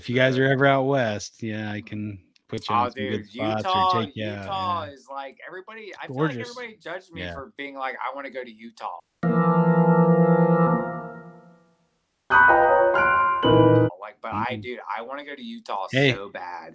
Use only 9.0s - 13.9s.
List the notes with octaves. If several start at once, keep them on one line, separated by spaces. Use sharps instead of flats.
E3 F3 A#3
A#5 B5 C#6 D#6 F#6 G6
F4 B4 D#5 G5 A#5
C#5
C6 F6 F#6 D7
D#1 E3 D#4 A#4 B4 F#7